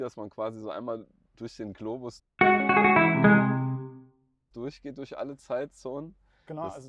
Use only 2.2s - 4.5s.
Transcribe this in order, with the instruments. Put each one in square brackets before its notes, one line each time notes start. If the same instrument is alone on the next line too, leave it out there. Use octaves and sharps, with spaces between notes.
[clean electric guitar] G#3 [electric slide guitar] F#4
[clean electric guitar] C#4
[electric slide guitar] F#4
[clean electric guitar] G#3 [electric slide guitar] G#4
[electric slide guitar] F#4
[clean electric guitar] E3 [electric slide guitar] E4
[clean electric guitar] C3
[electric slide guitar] G#3
[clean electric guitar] C3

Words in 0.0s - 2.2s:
dass man quasi so einmal durch den Globus